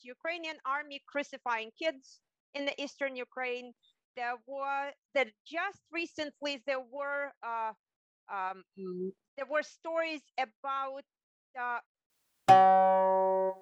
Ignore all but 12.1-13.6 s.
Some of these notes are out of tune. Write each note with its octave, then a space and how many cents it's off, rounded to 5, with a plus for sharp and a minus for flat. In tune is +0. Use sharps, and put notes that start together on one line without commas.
F#3 +40